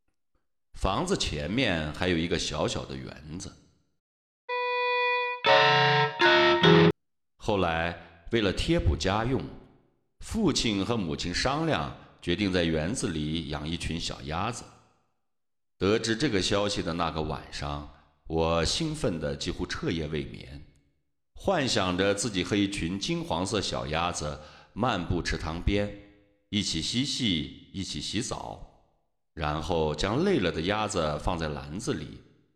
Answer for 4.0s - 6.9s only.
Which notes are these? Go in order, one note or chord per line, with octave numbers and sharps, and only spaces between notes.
B4
A4 C#5 D#5 F#5 A#5
F4 D#5 A#5 F#6 G#6
F#2 E3 E4 F#4 G#4 C5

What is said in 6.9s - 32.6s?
后来，为了贴补家用，父亲和母亲商量，决定在园子里养一群小鸭子。得知这个消息的那个晚上。我兴奋得几乎彻夜未眠，幻想着自己和一群金黄色小鸭子漫步池塘边，一起嬉戏，一起洗澡，然后将累了的鸭子放在篮子里，